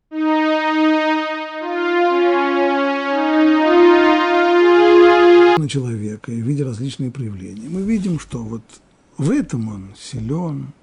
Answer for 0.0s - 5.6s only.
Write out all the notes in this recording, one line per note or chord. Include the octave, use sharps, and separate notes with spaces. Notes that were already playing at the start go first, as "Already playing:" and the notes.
D#4
F4
C#4
D#4
F4
G#4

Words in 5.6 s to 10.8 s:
на человека и видя различные проявления, мы видим, что вот в этом он силен,